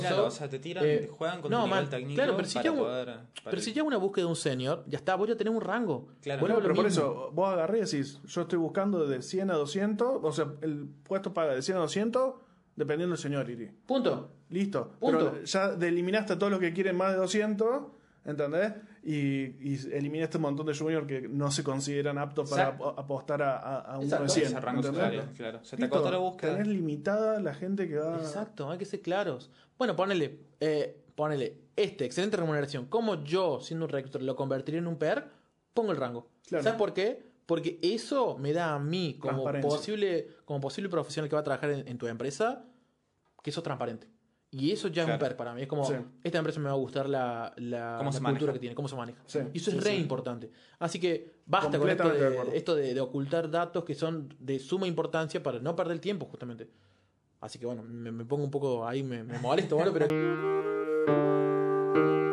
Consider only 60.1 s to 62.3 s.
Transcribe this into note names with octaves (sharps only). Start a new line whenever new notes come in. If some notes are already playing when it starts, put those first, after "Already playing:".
Already playing: D#3
F4
F4
G4
G#4
A#4
D3 G4
F4
G4
D#3